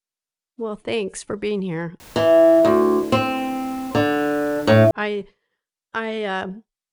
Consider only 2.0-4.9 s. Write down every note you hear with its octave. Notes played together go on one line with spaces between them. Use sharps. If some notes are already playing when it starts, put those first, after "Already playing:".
E3
D2
C4
D3
A2